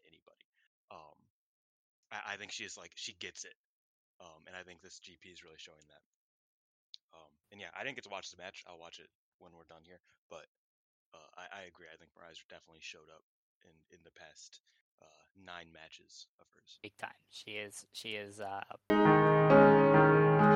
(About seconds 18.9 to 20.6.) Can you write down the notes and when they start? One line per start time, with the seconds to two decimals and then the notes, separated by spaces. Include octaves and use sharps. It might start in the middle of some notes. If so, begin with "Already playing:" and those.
Already playing: G#3 D#4
19.05 D#3
19.50 G#3 C#4
19.94 D#3
20.39 G#3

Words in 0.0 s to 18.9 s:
anybody. Um, I, I think she is like she gets it. Um, and I think this GP is really showing that. Um, and yeah, I didn't get to watch the match. I'll watch it when we're done here. But uh, I, I agree. I think Mirai's definitely showed up in in the past uh, nine matches of hers. big time. She is she is uh,